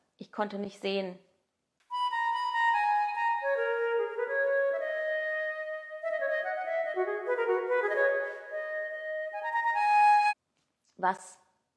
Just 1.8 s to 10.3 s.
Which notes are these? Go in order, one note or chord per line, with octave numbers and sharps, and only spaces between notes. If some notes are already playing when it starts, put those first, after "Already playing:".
B5
A#5
B5
A#5
G#5
A#5
C#5
A#4
G#4
A#4
B4
C#5
E5
D#5
E5
D#5
C#5
D#5
F#5
F#5
E5
D#5
F#4
G#4
B4
A#4
F#4
B4
G#4
D#5
C#5
D#5
D#5
G#5
A#5
A#5
A#5
G#5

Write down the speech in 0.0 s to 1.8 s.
Ich konnte nicht sehen,